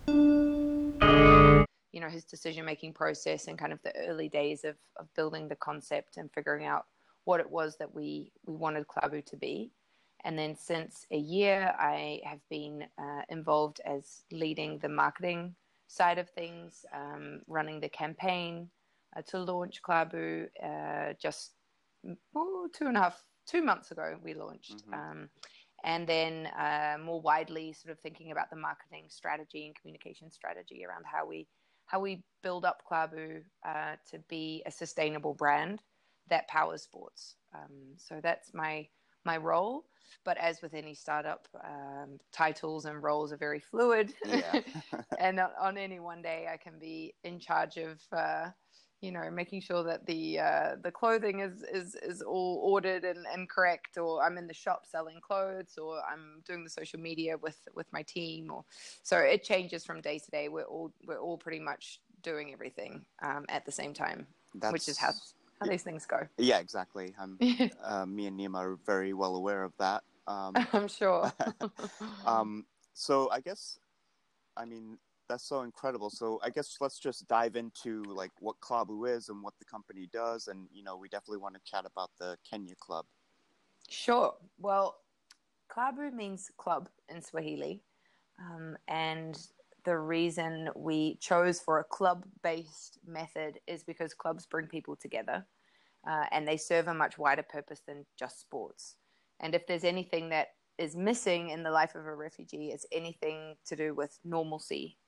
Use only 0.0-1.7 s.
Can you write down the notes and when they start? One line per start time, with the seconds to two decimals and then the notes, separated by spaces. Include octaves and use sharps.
0.08 D4
1.02 G1 D3 G#3 D#5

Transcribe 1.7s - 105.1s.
you know, his decision making process and kind of the early days of, of building the concept and figuring out what it was that we, we wanted Klabu to be. And then since a year, I have been uh, involved as leading the marketing side of things, um, running the campaign uh, to launch Klabu. Uh, just oh, two and a half, two months ago, we launched. Mm-hmm. Um, and then uh, more widely, sort of thinking about the marketing strategy and communication strategy around how we how we build up Klabu uh, to be a sustainable brand that powers sports. Um, so that's my my role. But as with any startup, um, titles and roles are very fluid. Yeah. and on any one day, I can be in charge of, uh, you know, making sure that the uh, the clothing is, is is all ordered and, and correct, or I'm in the shop selling clothes, or I'm doing the social media with with my team, or so it changes from day to day. We're all we're all pretty much doing everything um, at the same time, That's... which is how how these things go. Yeah, exactly. I'm, uh, me and Nima are very well aware of that. Um, I'm sure. um, so I guess, I mean, that's so incredible. So I guess let's just dive into like what Klabu is and what the company does, and you know, we definitely want to chat about the Kenya Club. Sure. Well, Klabu means club in Swahili, um, and the reason we chose for a club based method is because clubs bring people together uh, and they serve a much wider purpose than just sports. And if there's anything that is missing in the life of a refugee, it's anything to do with normalcy.